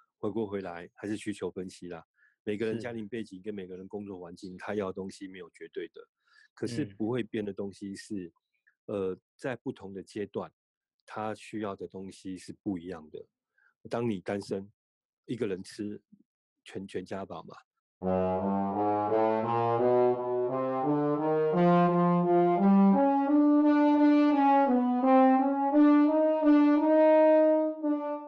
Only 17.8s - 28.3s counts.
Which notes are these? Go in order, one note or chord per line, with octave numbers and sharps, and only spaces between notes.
F#2
G2
G#2
A2
A#2
B2
B2
C3
D3
D#3
F3
F3
F3
G3
C#4
D4
D4
D4
C#4
B3
C4
C#4
D4
D#4
D4
D#4
D4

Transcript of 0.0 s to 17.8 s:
回过回来还是需求分析啦。每个人家庭背景跟每个人工作环境，他要的东西没有绝对的，可是不会变的东西是，呃，在不同的阶段，他需要的东西是不一样的。当你单身，一个人吃全全家饱嘛。